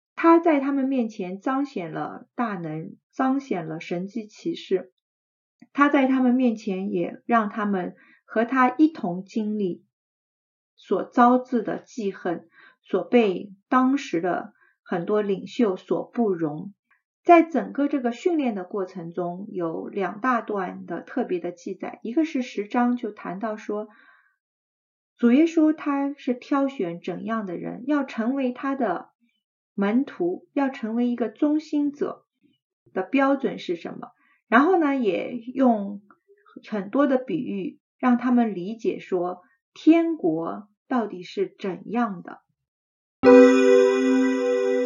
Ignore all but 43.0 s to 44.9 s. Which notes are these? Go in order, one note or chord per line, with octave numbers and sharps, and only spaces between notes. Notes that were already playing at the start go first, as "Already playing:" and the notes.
C4 G4 B4